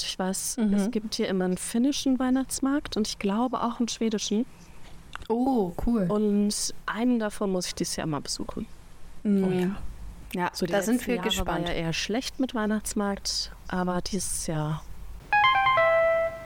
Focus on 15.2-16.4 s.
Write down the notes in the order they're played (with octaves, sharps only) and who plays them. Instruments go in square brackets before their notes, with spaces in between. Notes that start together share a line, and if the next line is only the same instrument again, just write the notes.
[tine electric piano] G#5
C6
G5
C6
E5